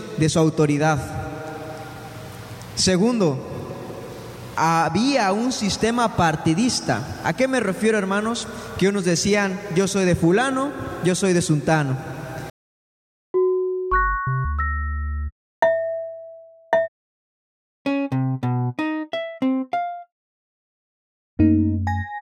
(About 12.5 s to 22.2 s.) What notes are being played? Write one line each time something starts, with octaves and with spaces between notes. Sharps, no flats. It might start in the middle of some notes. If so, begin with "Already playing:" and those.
F#4
G1 C#6 F#6 A#6
C3
D2
E6 A#6
E5
E5
C#4
C3
B2
D#4
E5
C4
F5
F#2 A3 A#3 C#4 D#4
G#5 A#6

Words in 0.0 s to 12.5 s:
de su autoridad. Segundo, había un sistema partidista. ¿A qué me refiero, hermanos? Que unos decían, yo soy de fulano, yo soy de sultano.